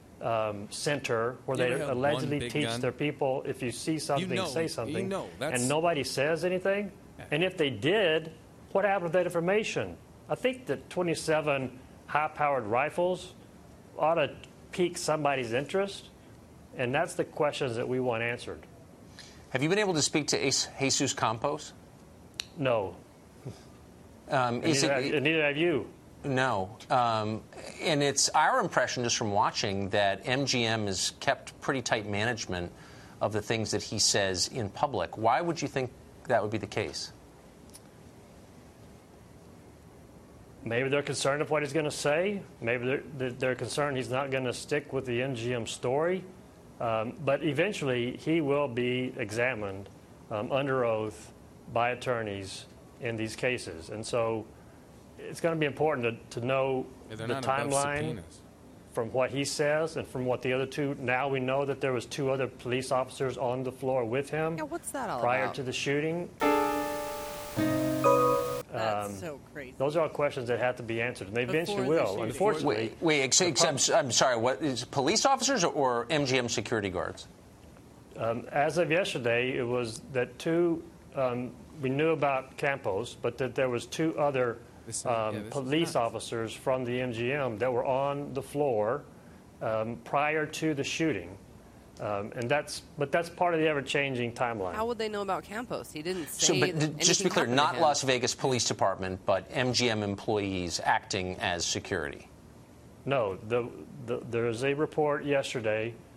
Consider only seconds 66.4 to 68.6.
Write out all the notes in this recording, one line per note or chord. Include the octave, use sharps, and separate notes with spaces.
D4 G#4 A4
C3 D#4 D#5
B4 C#5 D#6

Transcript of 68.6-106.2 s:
That's um, so crazy. Those are all questions that have to be answered, and they Before eventually will. Unfortunately, wait, wait except, I'm sorry. What is police officers or MGM security guards? Um, as of yesterday, it was that two. Um, we knew about Campos, but that there was two other um, yeah, police officers from the MGM that were on the floor um, prior to the shooting. Um, and that's, but that's part of the ever-changing timeline. How would they know about Campos? He didn't say. So, but that just to be clear, not. Las Vegas Police Department, but MGM employees acting as security. No, the, the, there was a report yesterday